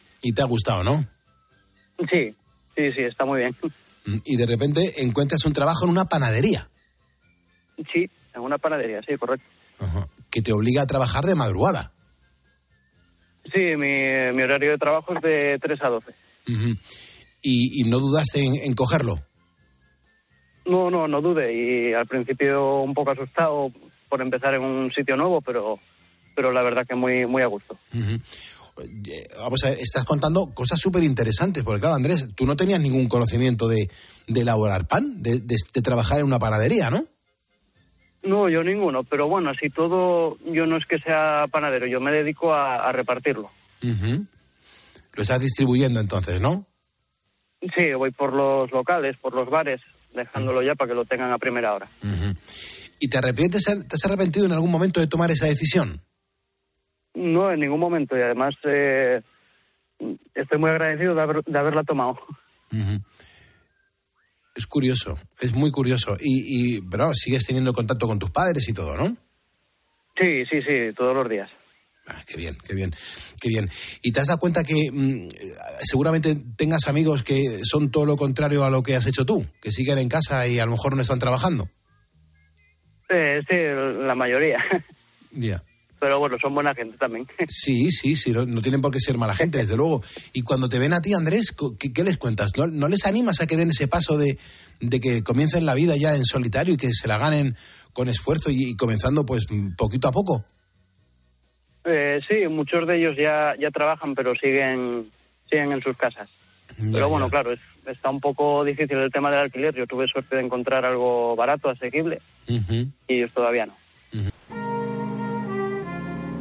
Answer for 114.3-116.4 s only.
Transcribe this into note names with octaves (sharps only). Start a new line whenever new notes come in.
C3 D#3 G#3 A#4
A#4
G4
D#2 C#3 F3 F4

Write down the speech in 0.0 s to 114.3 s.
Y te ha gustado, ¿no? Sí, sí, sí, está muy bien. Mm, Y de repente encuentras un trabajo en una panadería Sí, en una panadería, sí, correcto. que te obliga a trabajar de madrugada. Sí, mi, mi horario de trabajo es de 3 a 12. Ujú. y, y no dudaste en, en cogerlo. No, no, no dude. Y al principio un poco asustado por empezar en un sitio nuevo, pero, pero la verdad que muy, muy a gusto. Vamos a ver, estás contando cosas súper interesantes, porque claro, Andrés, tú no tenías ningún conocimiento de, de elaborar pan, de, de- de trabajar en una panadería, ¿no? No, yo ninguno, pero bueno, así todo, yo no es que sea panadero, yo me dedico a, a repartirlo. Lo estás distribuyendo entonces, ¿no? Sí, voy por los locales, por los bares, dejándolo ya para que lo tengan a primera hora. ¿Y te arrepientes, te has arrepentido en algún momento de tomar esa decisión? No, en ningún momento, y además eh, estoy muy agradecido de, haber- de haberla tomado. Es curioso, es muy curioso. Y, y pero sigues teniendo contacto con tus padres y todo, ¿no? Sí, sí, sí, todos los días. Ah, qué bien, qué bien, qué bien. ¿Y te has dado cuenta que mm, seguramente tengas amigos que son todo lo contrario a lo que has hecho tú? Que siguen en casa y a lo mejor no están trabajando. Eh, sí, la mayoría. Ya. Pero bueno, son buena gente también. Sí, sí, sí, no, no tienen por qué ser mala gente, desde luego. Y cuando te ven a ti, Andrés, ¿qué, qué les cuentas? ¿No, no les animas a que den ese paso de, de que comiencen la vida ya en solitario y que se la ganen con esfuerzo y, y comenzando pues poquito a poco? Eh, sí, muchos de ellos ya, ya trabajan, pero siguen, siguen en sus casas. pero bueno, claro, es- está un poco difícil el tema del alquiler. Yo tuve suerte de encontrar algo barato, asequible, y ellos todavía no.